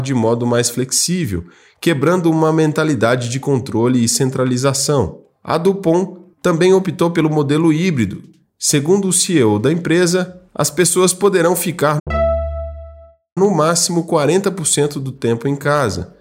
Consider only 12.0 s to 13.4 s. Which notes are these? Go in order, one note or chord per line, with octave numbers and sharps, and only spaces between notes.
D2 E5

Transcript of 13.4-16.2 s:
no máximo 40% do tempo em casa,